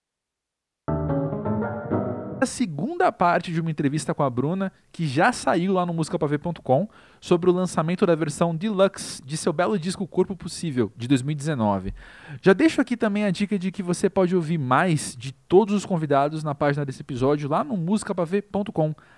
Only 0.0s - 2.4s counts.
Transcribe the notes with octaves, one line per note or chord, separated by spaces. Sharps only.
D#2 D4 G4 A4 E5
C#3 C#4 G4
G#3
A2 G#3 A4
A#4 D5 F5 F#5 G#5
G#2 B2 G3 D#4 F#4 E5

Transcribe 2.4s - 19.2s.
a segunda parte de uma entrevista com a Bruna, que já saiu lá no musicapavê.com, sobre o lançamento da versão deluxe de seu belo disco Corpo Possível, de 2019. Já deixo aqui também a dica de que você pode ouvir mais de todos os convidados na página desse episódio lá no musicapavê.com,